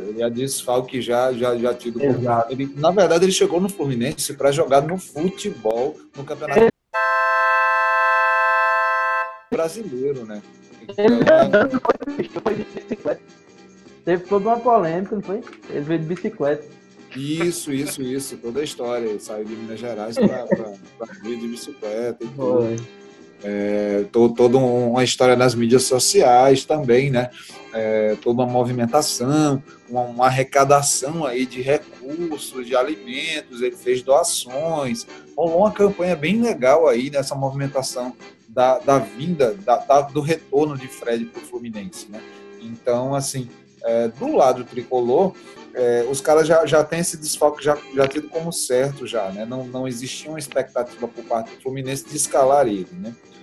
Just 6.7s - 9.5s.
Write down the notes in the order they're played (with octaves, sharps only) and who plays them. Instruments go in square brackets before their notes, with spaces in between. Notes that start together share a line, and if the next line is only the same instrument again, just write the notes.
[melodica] C5 E5 A5